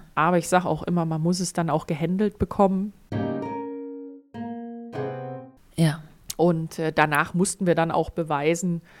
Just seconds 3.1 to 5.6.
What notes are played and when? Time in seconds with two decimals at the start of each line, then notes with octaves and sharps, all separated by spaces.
3.12 C#3 F#3 G3 A#3 C#4 D#4
3.42 C#4 A#4
4.34 A#3
4.93 C3 B3 C4 G#4 D5 F#5